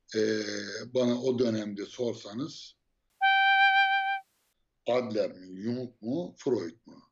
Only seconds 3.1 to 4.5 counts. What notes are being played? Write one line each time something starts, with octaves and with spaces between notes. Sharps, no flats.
G5